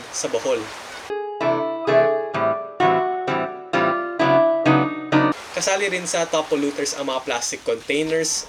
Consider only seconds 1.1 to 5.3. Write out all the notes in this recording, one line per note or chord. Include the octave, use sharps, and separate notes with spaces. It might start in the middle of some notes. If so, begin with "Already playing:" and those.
Already playing: G#4
C3 E3 A3 D4 E4
C3 E3 A3 D4 G#4
A2 E3 G3 C4
A2 E3 G3 C4 F#4
A2 E3 G3 C4
A2 E3 G3 C4 F4
C#3 F#3 B3 D4 E4
C#3 F#3 B3 D4 D#4
C#3 F#3 B3 D4 D#4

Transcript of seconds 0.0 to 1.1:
sa Bohol.